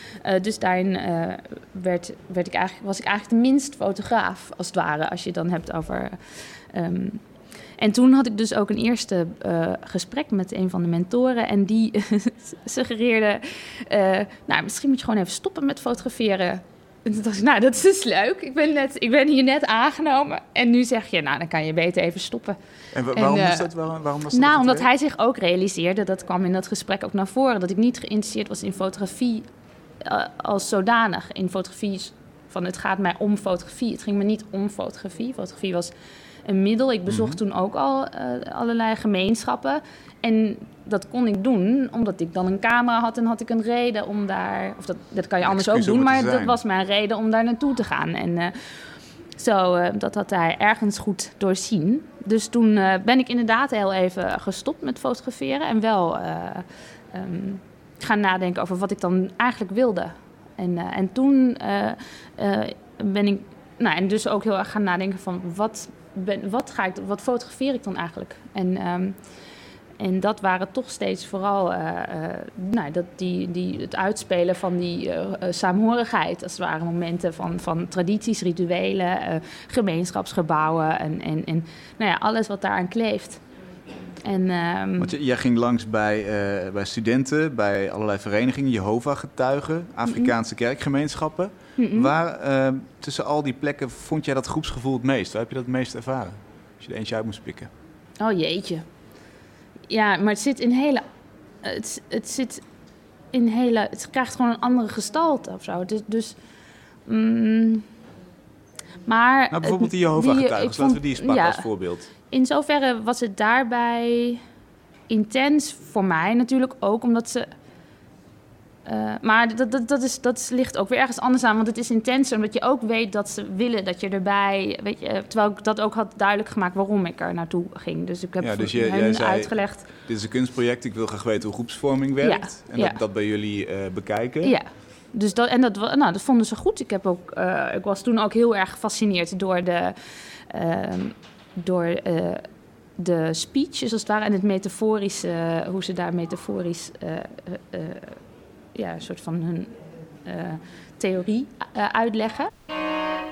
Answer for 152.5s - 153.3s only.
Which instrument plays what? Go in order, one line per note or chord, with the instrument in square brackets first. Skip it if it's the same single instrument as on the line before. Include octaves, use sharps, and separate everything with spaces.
[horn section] F#3 D4 [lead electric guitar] D#4 [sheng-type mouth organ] C5 C#5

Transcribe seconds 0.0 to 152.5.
Dus daarin werd, werd ik eigenlijk, was ik eigenlijk de minst fotograaf, als het ware, als je het dan hebt over. ehm, en toen had ik dus ook een eerste gesprek met een van de mentoren. En die suggereerde: Nou, misschien moet je gewoon even stoppen met fotograferen. En toen dacht ik: Nou, dat is dus leuk. Ik ben, net, ik ben hier net aangenomen. En nu zeg je: Nou, dan kan je beter even stoppen. en wa- en, waarom, eh, was dat, waarom, waarom was dat Nou, omdat hij zich ook realiseerde, dat kwam in dat gesprek ook naar voren, dat ik niet geïnteresseerd was in fotografie eh, als zodanig. In fotografie van het gaat mij om fotografie. Het ging me niet om fotografie. Fotografie was een middel. Ik bezocht toen ook al eh, allerlei gemeenschappen. En dat kon ik doen omdat ik dan een camera had en had ik een reden om daar. Of dat, dat kan je anders ook doen, maar dat was mijn reden om daar naartoe te gaan. En eh, zo, eh, dat had hij ergens goed doorzien. Dus toen ben ik inderdaad heel even gestopt met fotograferen en wel ehm, gaan nadenken over wat ik dan eigenlijk wilde. En, en toen ben ik, nou, en dus ook heel erg gaan nadenken van wat, ben, wat, ga ik, wat fotografeer ik dan eigenlijk? En, ehm, en dat waren toch steeds vooral eh, eh, nou, dat die, die, het uitspelen van die eh, saamhorigheid. Als het ware momenten van, van tradities, rituelen, gemeenschapsgebouwen en, en, en nou ja, alles wat daaraan kleeft. En, ehm, Want jij ging langs bij, bij studenten, bij allerlei verenigingen, Jehovah-getuigen, Afrikaanse kerkgemeenschappen. Waar eh, tussen al die plekken vond jij dat groepsgevoel het meest? Waar heb je dat het meest ervaren? Als je er eentje uit moest pikken. Oh jeetje. Ja, maar het zit in hele. Het, het zit in hele. Het krijgt gewoon een andere gestalte of zo. Dus. dus mm, maar. Nou, bijvoorbeeld die Jehovah-getuigen, laten we die eens pakken ja, als voorbeeld. In zoverre was het daarbij intens voor mij natuurlijk ook omdat ze. Eh, maar dat, dat, dat, is, dat ligt ook weer ergens anders aan, want het is intenser, omdat je ook weet dat ze willen dat je erbij, weet je, terwijl ik dat ook had duidelijk gemaakt waarom ik er naartoe ging. Dus ik heb Ja, dus voor je- hen jij zei- uitgelegd. Dit is een kunstproject, ik wil graag weten hoe groepsvorming werkt. en ja. dat, dat bij jullie eh, bekijken. Ja, dus dat, en dat, nou, dat vonden ze goed. Ik, heb ook, eh, ik was toen ook heel erg gefascineerd door de, ehm, door, eh, de speeches als het ware en het metaforische, hoe ze daar metaforisch eh, eh, eh, ja, een soort van hun eh, theorie eh, uitleggen.